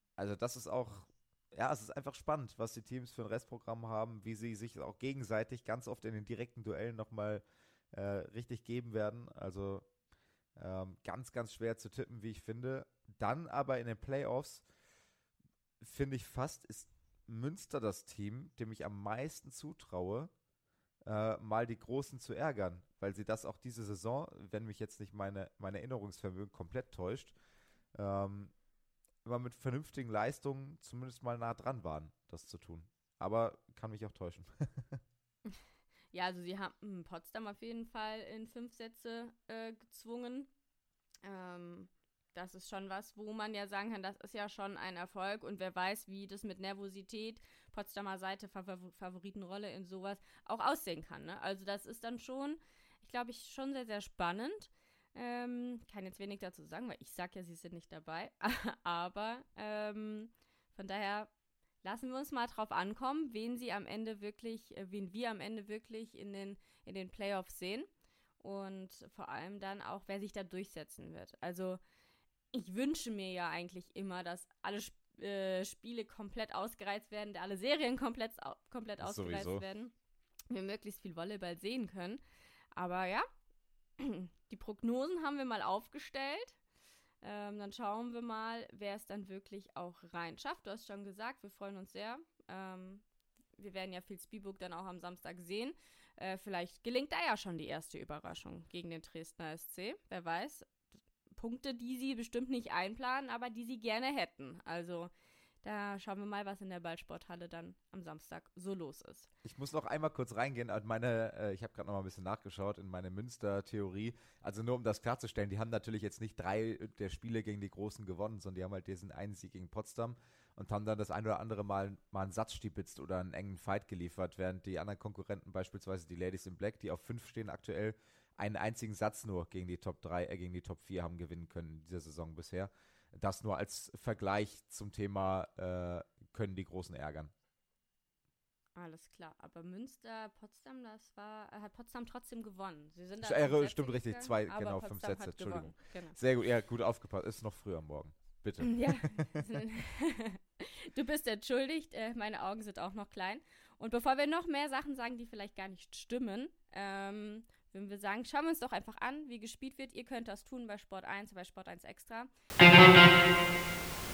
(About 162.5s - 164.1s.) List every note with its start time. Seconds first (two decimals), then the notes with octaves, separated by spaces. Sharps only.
162.61 F3
162.74 F3
162.79 F#3
162.96 F3